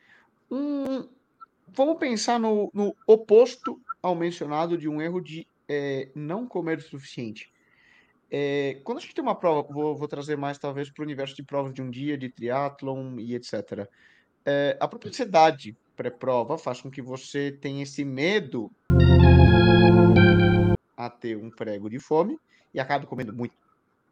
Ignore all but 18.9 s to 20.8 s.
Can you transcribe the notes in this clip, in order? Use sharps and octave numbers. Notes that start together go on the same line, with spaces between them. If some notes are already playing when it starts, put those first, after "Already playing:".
Already playing: E2 C3 F3
A#5
A5
G#5
A2 F3
G#2 F3 G5
G5